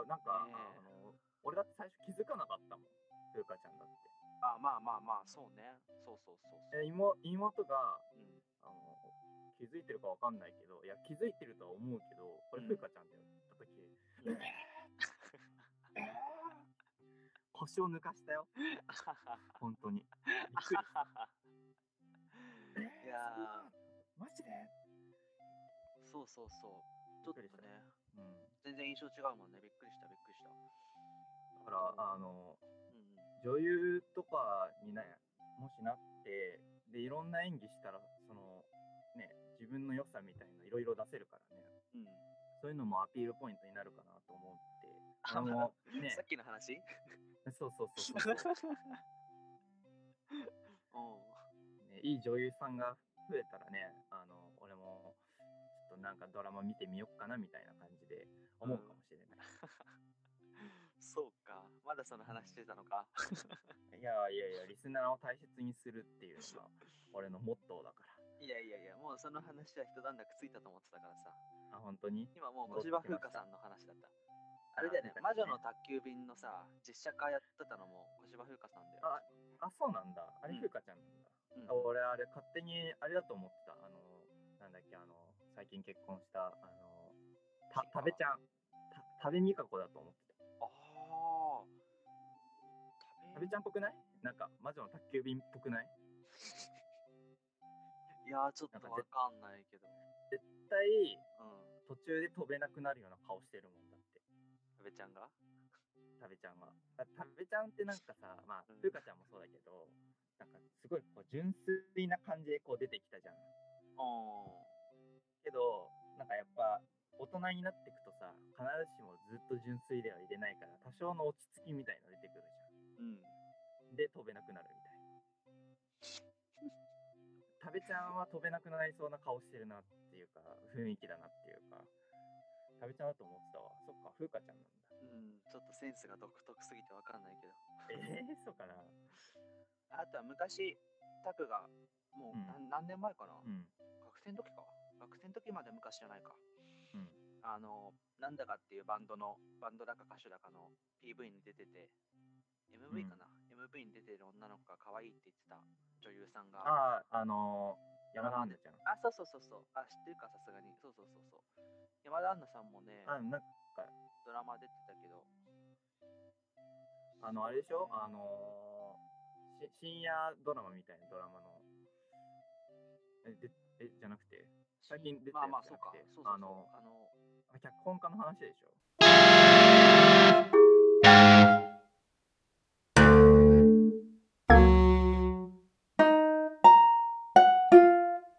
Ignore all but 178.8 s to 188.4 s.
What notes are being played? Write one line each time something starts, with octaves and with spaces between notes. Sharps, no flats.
G3 F4 G#4 E5
E4 G4 G#4
G#2 D5 F5 G5
D2
C#2 F#3 A#3 A4 G#6
D#4
A#5
F#5
F4